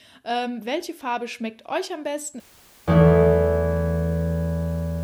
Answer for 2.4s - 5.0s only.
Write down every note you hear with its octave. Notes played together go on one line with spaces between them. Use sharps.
E2 A3 E4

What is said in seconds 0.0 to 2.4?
Ähm, welche Farbe schmeckt euch am besten?